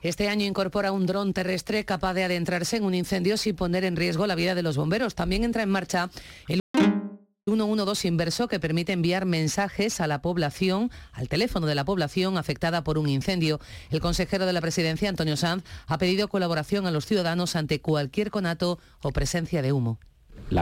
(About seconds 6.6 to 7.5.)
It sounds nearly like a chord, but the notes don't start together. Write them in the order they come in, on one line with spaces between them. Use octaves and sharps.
C4 D#4 G3 G#3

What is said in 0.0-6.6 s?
Este año incorpora un dron terrestre capaz de adentrarse en un incendio sin poner en riesgo la vida de los bomberos. También entra en marcha el